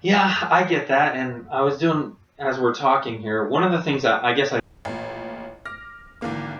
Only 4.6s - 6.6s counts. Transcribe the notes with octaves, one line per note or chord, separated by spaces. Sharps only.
A1 A#2
D6 F6 A#6
G#1 D3 E3 A#3 D6